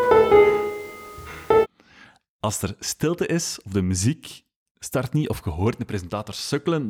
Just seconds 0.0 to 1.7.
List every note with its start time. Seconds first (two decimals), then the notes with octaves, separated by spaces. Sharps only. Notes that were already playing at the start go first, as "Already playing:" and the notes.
Already playing: B4
0.11 A4
0.31 G#4
1.50 A4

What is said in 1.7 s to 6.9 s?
Als er stilte is, of de muziek start niet, of je hoort de presentator sukkelen,